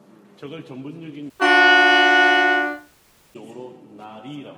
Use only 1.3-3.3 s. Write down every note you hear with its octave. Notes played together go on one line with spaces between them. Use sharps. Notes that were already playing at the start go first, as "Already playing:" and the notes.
D4 F4 F#4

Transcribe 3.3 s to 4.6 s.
용어로 나리라고